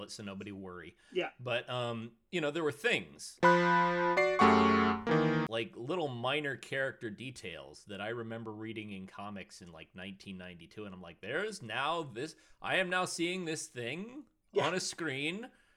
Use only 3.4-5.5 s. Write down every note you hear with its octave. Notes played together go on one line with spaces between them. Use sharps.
F3 C5 B5 F#6
F#4 D5 C7
F#2 A3 G4 G#4 F#5 C#6
D#3 E3 A#3